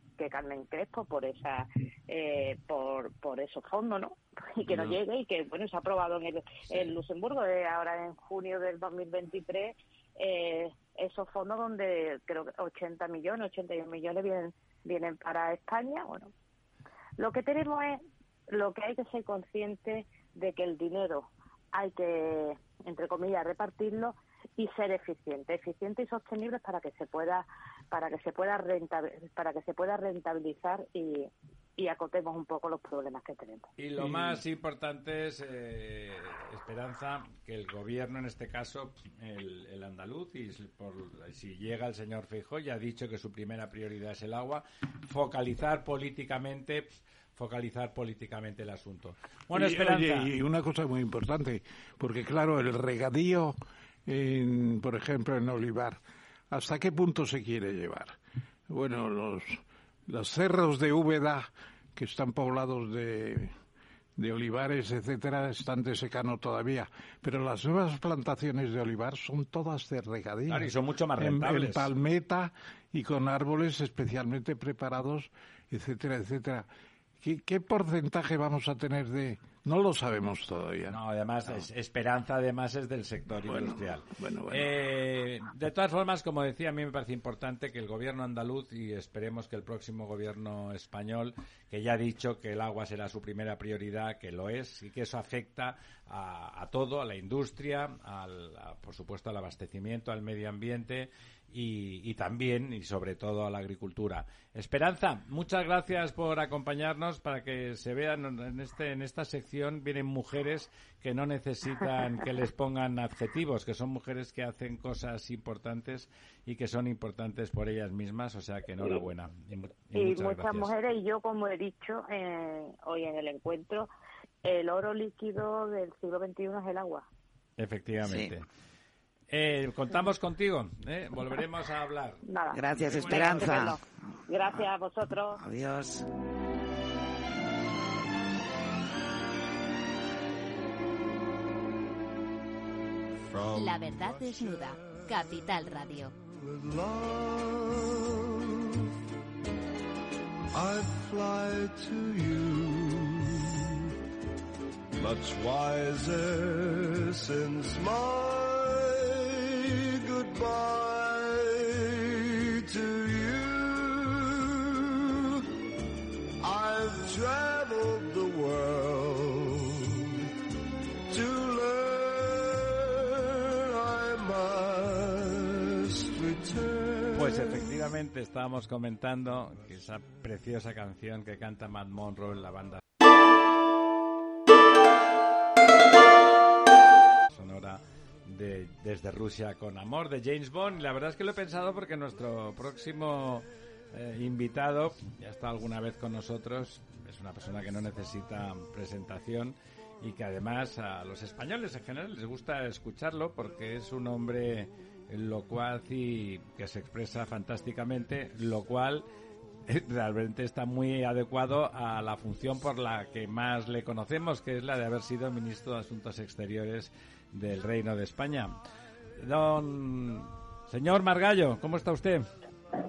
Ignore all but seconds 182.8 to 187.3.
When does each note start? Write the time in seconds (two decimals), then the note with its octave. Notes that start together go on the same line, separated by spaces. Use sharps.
183.01 E4 A4 D5 A5
184.47 E4 A4 D5
184.75 G5
184.84 F5
185.57 F5
185.68 E5
185.80 F5
185.93 F4 A#4 D5 F5
186.67 G5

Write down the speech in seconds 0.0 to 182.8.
que Carmen Crespo, por esa eh, por, por esos fondos, ¿no? Y que no, No. llegue y que, bueno, se ha aprobado en, el, en Luxemburgo, eh, ahora en junio del 2023, eh, esos fondos donde creo que 80 millones, 81 millones vienen, vienen para España. Bueno, lo que tenemos es, lo que hay que ser consciente de que el dinero hay que, entre comillas, repartirlo y ser eficiente, eficiente y sostenible para que se pueda, para que se pueda rentab- para que se pueda rentabilizar y, y acotemos un poco los problemas que tenemos. Y lo más importante es, eh, Esperanza, que el gobierno, en este caso, el, el andaluz, y si por, si llega el señor Feijóo, ya ha dicho que su primera prioridad es el agua, focalizar políticamente focalizar políticamente el asunto. Bueno, Y, Esperanza. oye, y una cosa muy importante, porque claro, el regadío, en, por ejemplo, en Olivar, ¿hasta qué punto se quiere llevar? Bueno, los, los cerros de Úbeda, que están poblados de, de olivares, etcétera, están de secano todavía. Pero las nuevas plantaciones de olivar son todas de regadío. Claro, y son mucho más En- En, rentables. palmeta y con árboles especialmente preparados, etcétera, etcétera. ¿Qué, qué porcentaje vamos a tener de...? No lo sabemos todavía. No, además, es- esperanza además es del sector Bueno, industrial. bueno, bueno. Eh, de todas formas, como decía, a mí me parece importante que el gobierno andaluz y esperemos que el próximo gobierno español, que ya ha dicho que el agua será su primera prioridad, que lo es, y que eso afecta a, a todo, a la industria, al, a, por supuesto al abastecimiento, al medio ambiente y, y también y sobre todo a la agricultura. Esperanza, muchas gracias por acompañarnos para que se vean en este en esta sección vienen mujeres que no necesitan que les pongan adjetivos, que son mujeres que hacen cosas importantes y que son importantes por ellas mismas, o sea que enhorabuena. Y, muchas, mujeres, y yo como he dicho eh, hoy en el encuentro, el oro líquido del siglo XXI es el agua. Efectivamente. Eh, contamos contigo, ¿eh? volveremos a hablar. Gracias, Esperanza. Gracias a vosotros. Adiós. La verdad desnuda. Capital Radio. I fly to you. Much wiser since my Pues efectivamente estábamos comentando que esa preciosa canción que canta Matt Monroe en la banda